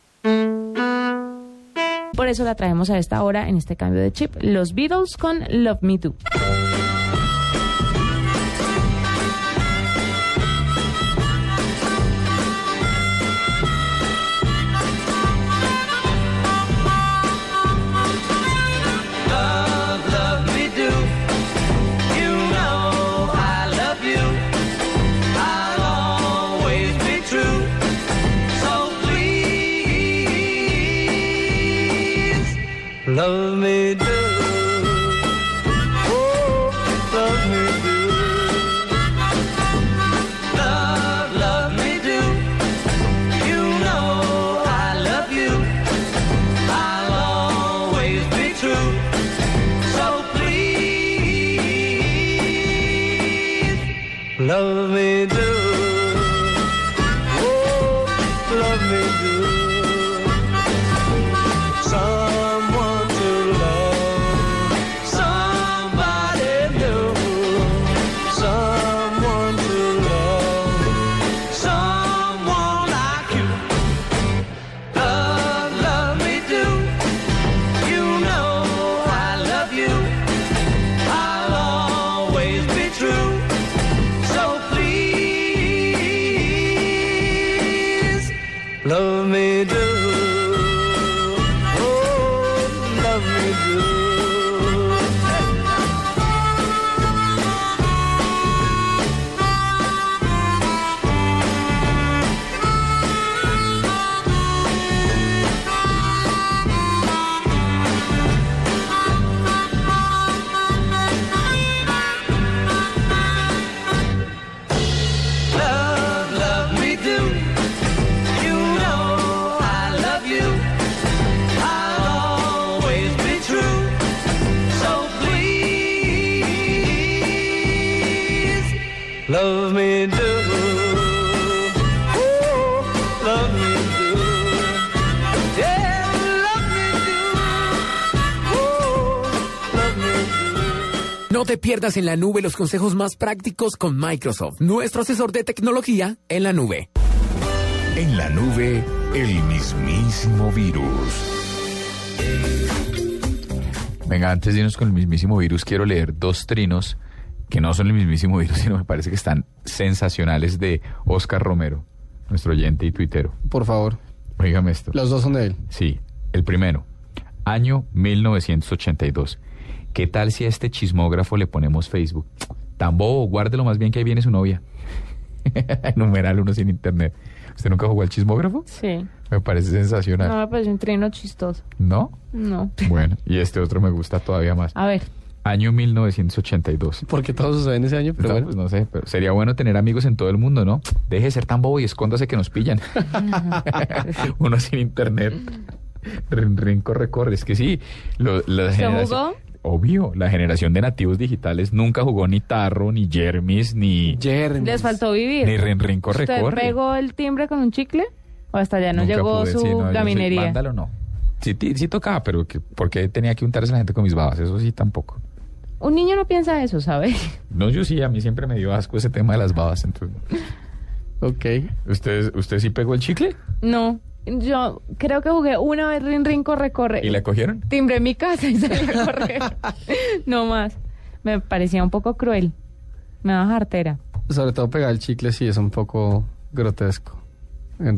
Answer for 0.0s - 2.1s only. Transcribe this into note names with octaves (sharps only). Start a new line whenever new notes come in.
A3
B3
E4